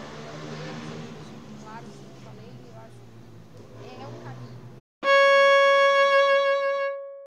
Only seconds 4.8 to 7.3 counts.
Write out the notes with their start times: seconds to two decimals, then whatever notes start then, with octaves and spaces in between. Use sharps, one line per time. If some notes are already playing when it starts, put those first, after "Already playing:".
5.05 C#5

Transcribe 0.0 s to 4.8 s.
Claro, sempre falei, eu acho que é o caminho,